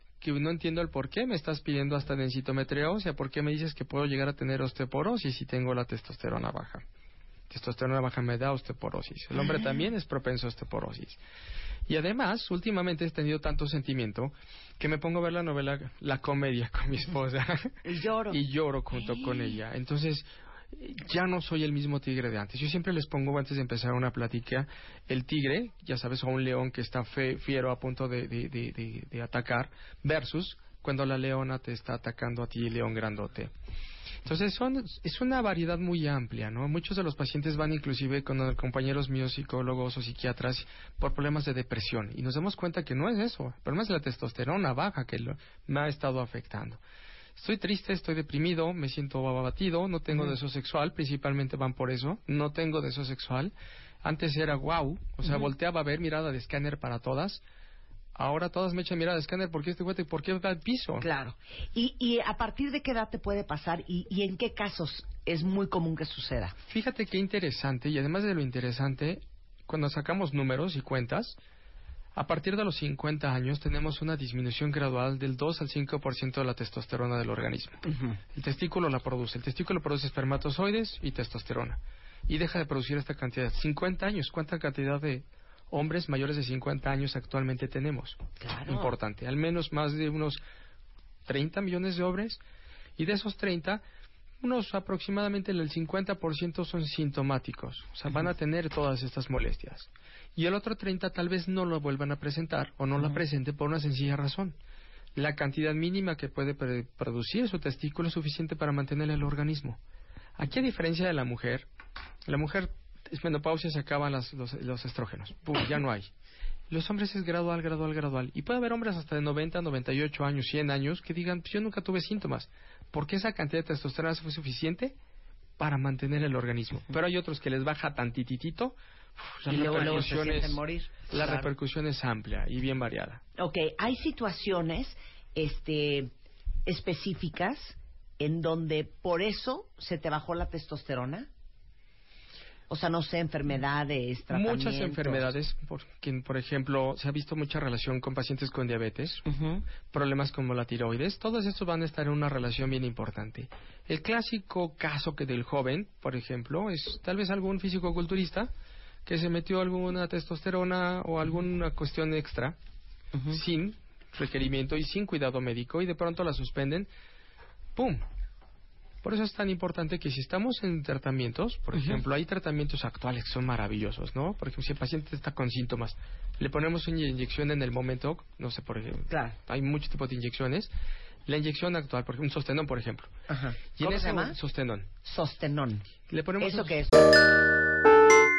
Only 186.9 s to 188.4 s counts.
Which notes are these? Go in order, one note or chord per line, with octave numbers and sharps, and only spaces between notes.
D#2 A#4 D5 D#5
F#6 A6
D4 A4
F#4 C7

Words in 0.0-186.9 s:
que no entiendo el por qué me estás pidiendo hasta densitometría ósea, por qué me dices que puedo llegar a tener osteoporosis si tengo la testosterona baja. Testosterona baja me da osteoporosis. El hombre también es propenso a osteoporosis. Y además, últimamente he tenido tanto sentimiento que me pongo a ver la novela, la comedia con mi esposa. Y lloro. y lloro junto con ella. Entonces, ya no soy el mismo tigre de antes. Yo siempre les pongo antes de empezar una plática el tigre, ya sabes, o un león que está fe- fiero a punto de, de- de- de- de atacar, versus cuando la leona te está atacando a ti, león grandote. Entonces son, es una variedad muy amplia, ¿no? Muchos de los pacientes van inclusive con compañeros míos psicólogos o psiquiatras por problemas de depresión y nos damos cuenta que no es eso, el problema es la testosterona baja que lo- me ha estado afectando. Estoy triste, estoy deprimido, me siento abatido, no tengo deseo sexual, principalmente van por eso, no tengo deseo sexual. Antes era wow, o sea, volteaba a ver mirada de escáner para todas. Ahora todas me echan mirada escáner, ¿por qué este güey? ¿Por qué va al piso? Claro. ¿Y, ¿Y a partir de qué edad te puede pasar y, y en qué casos es muy común que suceda? Fíjate qué interesante, y además de lo interesante, cuando sacamos números y cuentas, a partir de los 50 años tenemos una disminución gradual del 2 al 5% de la testosterona del organismo. El testículo la produce. El testículo produce espermatozoides y testosterona. Y deja de producir esta cantidad. 50 años. ¿Cuánta cantidad de hombres mayores de 50 años actualmente tenemos? Claro. Importante. Al menos más de unos 30 millones de hombres. Y de esos 30, unos aproximadamente el 50% son sintomáticos. O sea, van a tener todas estas molestias. Y el otro 30 tal vez no lo vuelvan a presentar o no la presente por una sencilla razón. La cantidad mínima que puede producir su testículo es suficiente para mantener el organismo. Aquí, a diferencia de la mujer, la mujer es menopausia, se acaban las- los, los estrógenos. ¡Pum! Ya no hay. Los hombres es gradual, gradual, gradual. Y puede haber hombres hasta de 90, 98 años, 100 años que digan, "Pues yo nunca tuve síntomas. Porque esa cantidad de testosterona fue suficiente para mantener el organismo. Pero hay otros que les baja tantititito. uf, Y luego, luego se repercusión es- sienten morir. La Claro. repercusión es amplia y bien variada. Ok, hay situaciones este, específicas en donde por eso se te bajó la testosterona. O sea, no sé, enfermedades, tratamientos. Muchas enfermedades, porque, por ejemplo, se ha visto mucha relación con pacientes con diabetes, problemas como la tiroides, todos estos van a estar en una relación bien importante. El clásico caso que del joven, por ejemplo, es tal vez algún físico-culturista que se metió alguna testosterona o alguna cuestión extra sin requerimiento y sin cuidado médico y de pronto la suspenden, ¡pum! Por eso es tan importante que si estamos en tratamientos, por ejemplo, hay tratamientos actuales que son maravillosos, ¿no? Por ejemplo, si el paciente está con síntomas, le ponemos una inyección en el momento, no sé, por ejemplo, Claro. hay muchos tipos de inyecciones. La inyección actual, por ejemplo, un sostenón, por ejemplo. Ajá. Y en ¿Cómo se ese llama? Sostenón. Sostenón. Le ponemos ¿Eso qué es?